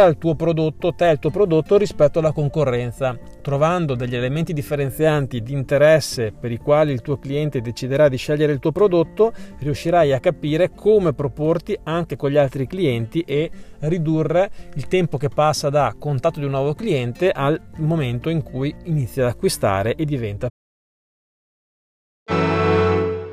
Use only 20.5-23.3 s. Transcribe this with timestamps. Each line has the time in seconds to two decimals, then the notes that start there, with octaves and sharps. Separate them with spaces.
22.29 F#2 E3 F#3 A3 A4 E6